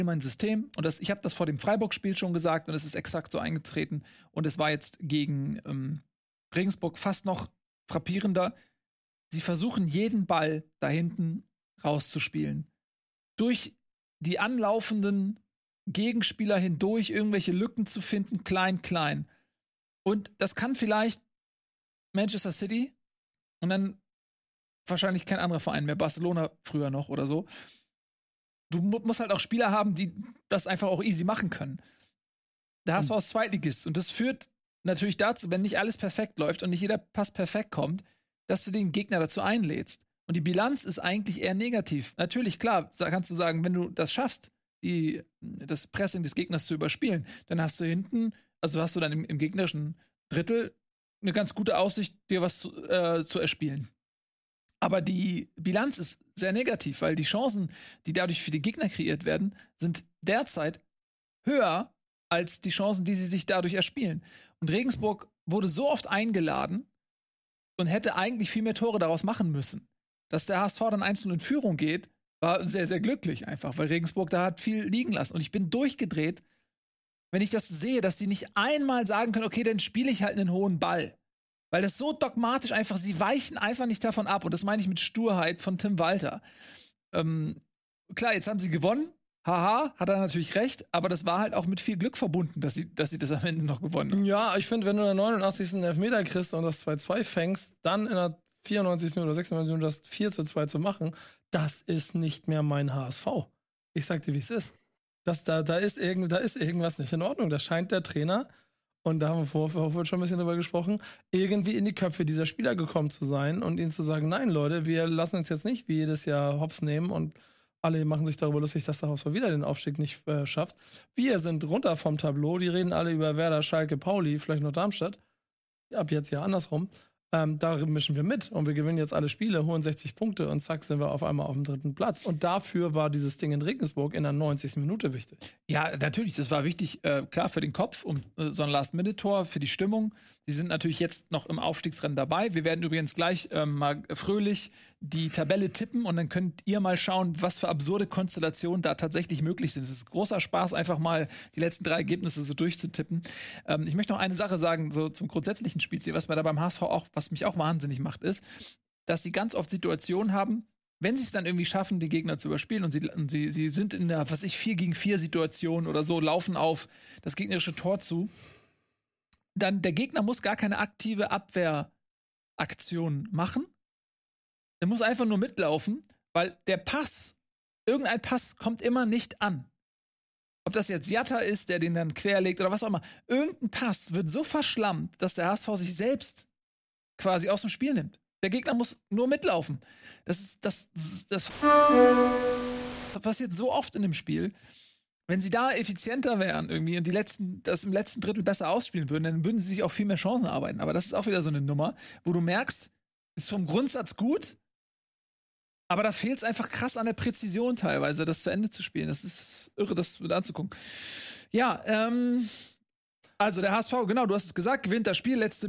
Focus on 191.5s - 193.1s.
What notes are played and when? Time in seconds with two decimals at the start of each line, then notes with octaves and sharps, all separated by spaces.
191.63 D4
191.92 B3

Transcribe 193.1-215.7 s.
passiert so oft in dem Spiel. Wenn sie da effizienter wären irgendwie und die letzten, das im letzten Drittel besser ausspielen würden, dann würden sie sich auch viel mehr Chancen arbeiten. Aber das ist auch wieder so eine Nummer, wo du merkst, ist vom Grundsatz gut, aber da fehlt es einfach krass an der Präzision teilweise, das zu Ende zu spielen. Das ist irre, das mit anzugucken. Ja, ähm, also der HSV, genau, du hast es gesagt, gewinnt das Spiel, letzte